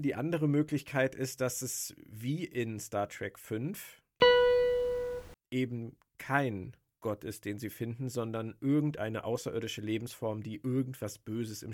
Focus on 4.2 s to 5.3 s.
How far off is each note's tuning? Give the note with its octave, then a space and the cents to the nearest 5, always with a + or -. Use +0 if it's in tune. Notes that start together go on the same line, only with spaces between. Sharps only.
B4 -10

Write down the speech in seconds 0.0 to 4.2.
Die andere Möglichkeit ist, dass es wie in Star Trek 5